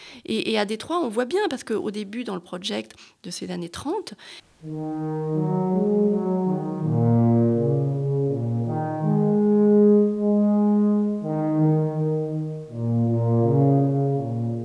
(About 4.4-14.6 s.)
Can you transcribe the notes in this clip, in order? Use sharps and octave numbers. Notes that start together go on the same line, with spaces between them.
D#3
F#3
G#3
F#3
D#3
A#2
C#3
C#3
A#2
D#3
G#3
G#3
D#3
D#3
D#3
A#2
A#2
C#3
C#3
A#2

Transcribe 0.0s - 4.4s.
Et, et à Détroit, on voit bien, parce qu'au début, dans le project de ces années 30,